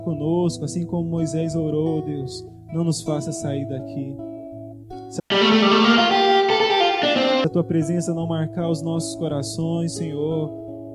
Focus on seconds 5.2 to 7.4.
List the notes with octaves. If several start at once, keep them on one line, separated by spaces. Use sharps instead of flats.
G3
A3
A3
G3
A3
A#3
F4
G4
A4
A4
G4
F4
D4
C4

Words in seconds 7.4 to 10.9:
a tua presença não marcar os nossos corações, Senhor,